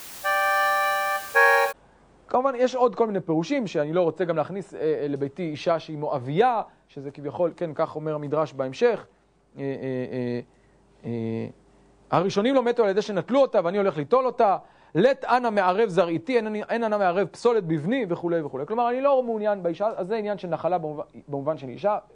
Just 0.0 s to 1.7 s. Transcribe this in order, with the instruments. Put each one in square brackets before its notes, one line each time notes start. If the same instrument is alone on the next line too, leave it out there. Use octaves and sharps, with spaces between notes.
[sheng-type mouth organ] D5 G5
A#4 C#5 G5 G#5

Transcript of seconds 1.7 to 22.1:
כמובן, יש עוד כל מיני פירושים, שאני לא רוצה גם להכניס אה, אה, לביתי אישה שהיא מואבייה, שזה כביכול, כן, כך אומר המדרש בהמשך. אה, אה, אה, אה, הראשונים לא מתו על ידי שנטלו אותה, ואני הולך ליטול אותה. לט אנא מערב זרעיתי, אין אנא מערב פסולת בבני, וכולי וכולי. כלומר, אני לא מעוניין באישה, אז זה עניין של נחלה במובן, במובן של אישה,